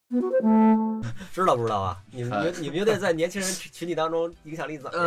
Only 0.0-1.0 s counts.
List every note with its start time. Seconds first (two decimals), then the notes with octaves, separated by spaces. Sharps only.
0.11 B3
0.21 F#4
0.31 C5
0.42 A3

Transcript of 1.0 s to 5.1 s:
知道不知道啊？你们乐你们乐队在年轻人群群体当中影响力怎么样？